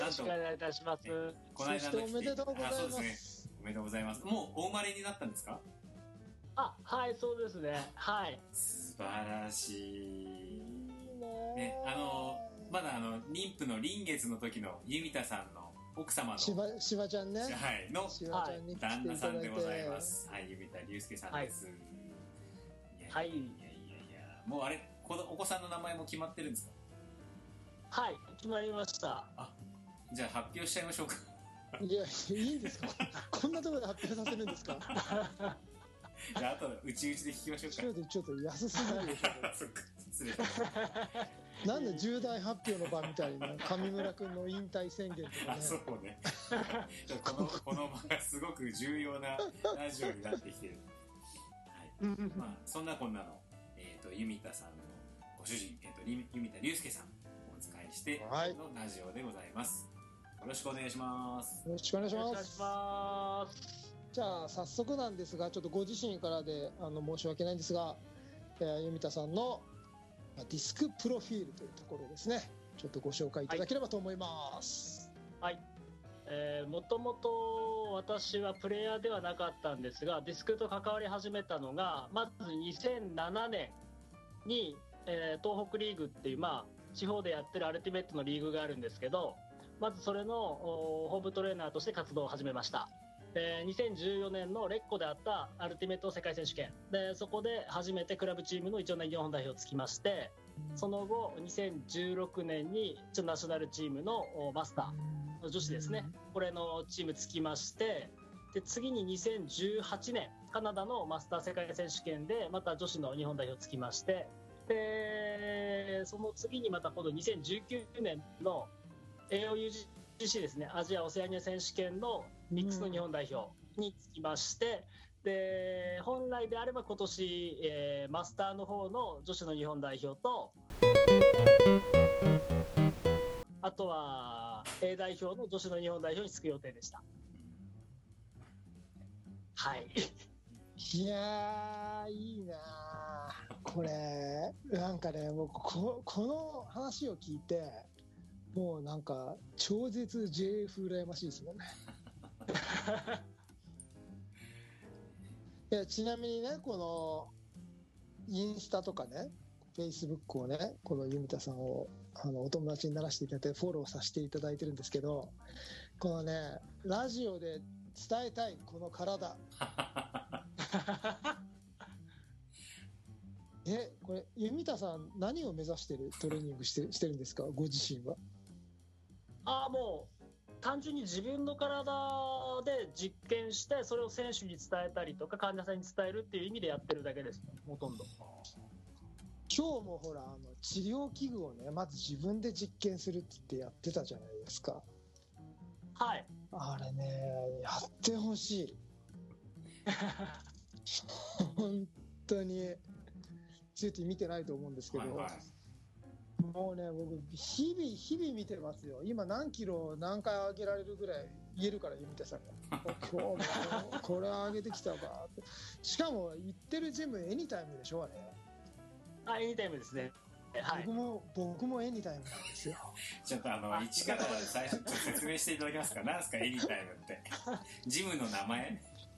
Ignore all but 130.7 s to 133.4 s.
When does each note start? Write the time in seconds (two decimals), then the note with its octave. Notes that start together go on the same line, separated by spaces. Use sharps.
130.82 A#2 B4
130.95 C#5
131.08 G3 B4
131.21 C#5
131.34 A#2 B4
131.46 C#5
131.60 B4
131.66 G3
131.94 E2 C#5
132.22 D#3 G3
132.50 E2
132.77 D#3 G3
133.05 E2 B4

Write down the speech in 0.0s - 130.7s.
ろしくお願いいたします。この間のそしておめでとうございます。おめでとうございます。もうお生まれになったんですか？あ、はい、そうですね。はい。素晴らしい。いいねねあのまだあの妊婦の臨月の時の弓田さんの奥様のしばしばちゃんね。はいのしばちゃんに来て旦那さんでございます。はい弓田隆介さんです、い、やはいいやいやいや。もうあれこのお子さんの名前も決まってるんですか？はい、決まりました。じゃあ発表しちゃいましょうか。いやいいんですか？こんなところで発表させるんですか？じゃああとうちうちで聞きましょうか。ちょっとちょっと安すぎるでしょ。あ そっか失礼。なんで重大発表の場みたいな上村君の引退宣言とかあねそうね。このこの場がすごく重要なラジオになってきてる。はい。まあそんなこんなの、えー、と弓田さんのご主人、えー、とり弓田隆介さん使いしてはい。のラジオでございます、よろしくお願いします。よろしくお願いします。じゃあ早速なんですがちょっとご自身からであの申し訳ないんですが、えー、弓田さんのまあディスクプロフィールというところですね。ちょっとご紹介いただければと思います、はい。えー、もともと私はプレイヤーではなかったんですが、ディスクと関わり始めたのが、まず2007年 に、えー東北リーグっていう、まあ、地方でやってるアルティメットのリーグがあるんですけど、まずそれのホームトレーナーとして活動を始めました。で2014年のレッコであったアルティメット世界選手権でそこで初めてクラブチームの一応日本代表をつきまして その後2016年にナショナルチームのマスター女子ですねこれのチームつきまして で次に2018年カナダのマスター世界選手権でまた女子の日本代表つきまして でその次にまた今度2019年の AOUGC ですねアジア・オセアニア選手権のミックスの日本代表につきまして、で本来であれば今年、えーマスターの方の女子の日本代表と